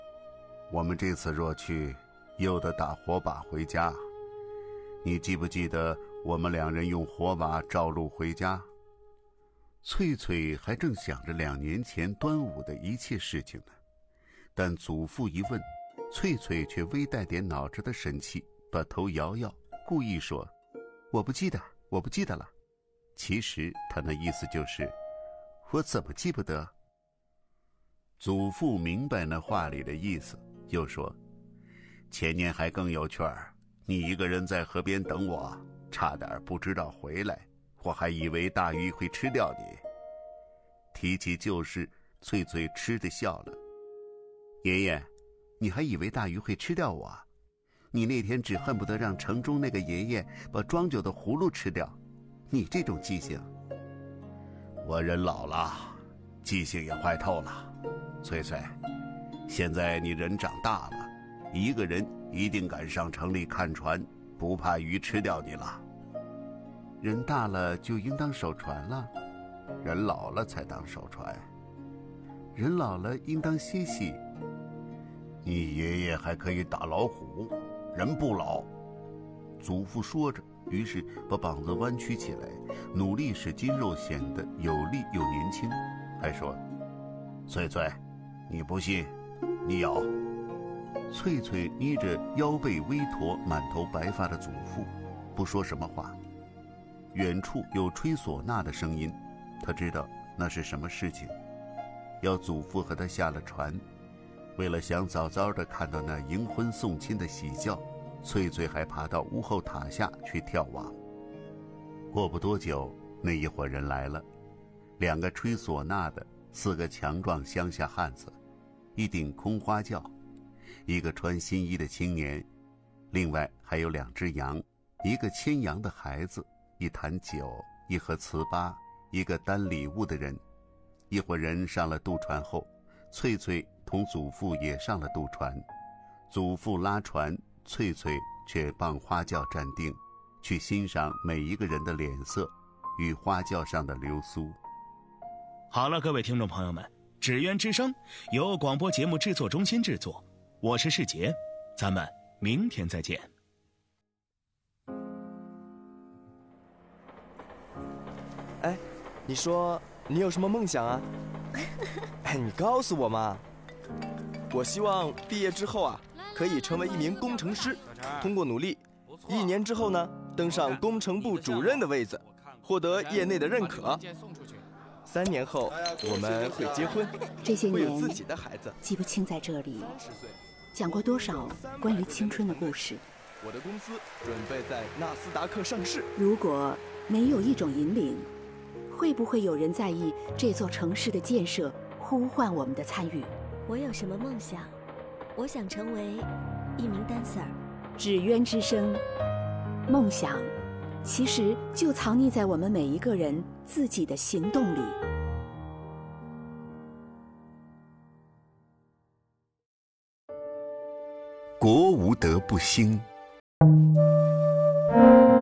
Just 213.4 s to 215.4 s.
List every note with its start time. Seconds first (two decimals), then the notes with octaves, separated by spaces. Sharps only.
213.61 D#3
213.96 D5
214.91 A#3 C4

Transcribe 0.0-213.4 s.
我们这次若去，又得打火把回家。”你记不记得我们两人用火把照路回家？翠翠还正想着两年前端午的一切事情呢，但祖父一问，翠翠却微带点恼着的神气，把头摇摇，故意说：“我不记得，我不记得了。”其实他那意思就是：“我怎么记不得？”祖父明白那话里的意思，又说：“前年还更有趣儿。”你一个人在河边等我，差点不知道回来，我还以为大鱼会吃掉你。提起旧事，翠翠吃的笑了。爷爷，你还以为大鱼会吃掉我？你那天只恨不得让城中那个爷爷把装酒的葫芦吃掉。你这种记性，我人老了，记性也坏透了。翠翠，现在你人长大了，一个人。一定敢上城里看船，不怕鱼吃掉你了。人大了就应当守船了，人老了才当守船。人老了应当歇息。你爷爷还可以打老虎，人不老。祖父说着，于是把膀子弯曲起来，努力使筋肉显得有力又年轻，还说：“翠翠，你不信，你咬。”翠翠捏着腰背微驼、满头白发的祖父，不说什么话。远处有吹唢呐的声音，他知道那是什么事情，要祖父和他下了船。为了想早早的看到那迎婚送亲的喜轿，翠翠还爬到屋后塔下去眺望。过不多久，那一伙人来了，两个吹唢呐的，四个强壮乡下汉子，一顶空花轿，一个穿新衣的青年，另外还有两只羊，一个牵羊的孩子，一坛酒，一盒糍粑，一个担礼物的人。一伙人上了渡船后，翠翠同祖父也上了渡船，祖父拉船，翠翠却傍花轿站定。去欣赏每一个人的脸色，与花轿上的流苏。好了，各位听众朋友们，《纸鸢之声》由广播节目制作中心制作，我是世杰，咱们明天再见。哎，你说你有什么梦想啊？哎，你告诉我嘛。我希望毕业之后啊，可以成为一名工程师，通过努力，一年之后呢？登上工程部主任的位子，获得业内的认可。三年后我们会结婚，这些年会有自己的孩子。记不清在这里讲过多少关于青春的故事。我的公司准备在纳斯达克上市。如果没有一种引领，会不会有人在意这座城市的建设，呼唤我们的参与？我有什么梦想？我想成为 一名 dancer。纸鸢之声。梦想，其实就藏匿在我们每一个人自己的行动里。德不兴，